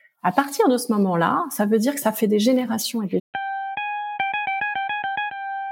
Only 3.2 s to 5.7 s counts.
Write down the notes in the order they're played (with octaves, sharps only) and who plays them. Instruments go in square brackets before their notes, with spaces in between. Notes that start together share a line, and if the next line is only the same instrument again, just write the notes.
[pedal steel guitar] G5
G#5
G5
G#5
G5
G#5
G5
G#5
G5
G#5
G5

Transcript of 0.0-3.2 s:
À partir de ce moment-là, ça veut dire que ça fait des générations et des